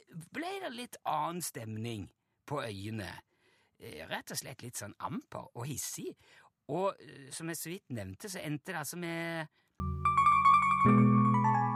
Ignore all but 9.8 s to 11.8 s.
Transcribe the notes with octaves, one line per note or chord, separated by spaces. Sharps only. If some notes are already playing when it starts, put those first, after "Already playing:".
Already playing: E2 C#3 F#3 D6
D6
C#6
D6
C#6
C#6
D6
C#6
D6
C#6
B2 G#3 B3 D6
C#6
C#6
B5
A5
G#5